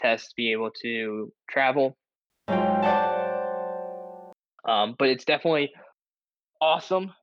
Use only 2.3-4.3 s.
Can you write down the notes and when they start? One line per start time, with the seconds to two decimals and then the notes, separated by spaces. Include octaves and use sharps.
2.48 G#2 F#3 F4 G5
2.82 C5 D5 F#5 G5 A5